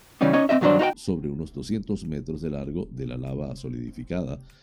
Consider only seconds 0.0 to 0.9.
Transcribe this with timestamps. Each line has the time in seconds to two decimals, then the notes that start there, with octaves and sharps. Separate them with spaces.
0.21 C#3 E3 G3 C#4 D#4
0.33 C#4 D#4 C#5 D#5
0.49 C4 E4 D#5 E5
0.61 G2 D#3 F#3 G3 D4 C5
0.79 D#4 F#4 C5 G5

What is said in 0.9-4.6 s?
sobre unos 200 metros de largo de la lava solidificada